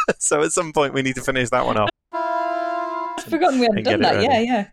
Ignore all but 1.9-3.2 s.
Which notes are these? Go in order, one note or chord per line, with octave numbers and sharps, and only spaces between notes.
E4 F4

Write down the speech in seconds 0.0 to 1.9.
so at some point we need to finish that one off.